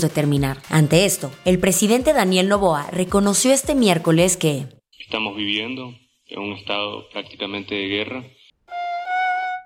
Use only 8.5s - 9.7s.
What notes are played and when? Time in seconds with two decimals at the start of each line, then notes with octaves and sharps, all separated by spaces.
8.70 F5
9.07 F#5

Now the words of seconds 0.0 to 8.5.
de terminar. Ante esto, el presidente Daniel Novoa reconoció este miércoles que estamos viviendo en un estado prácticamente de guerra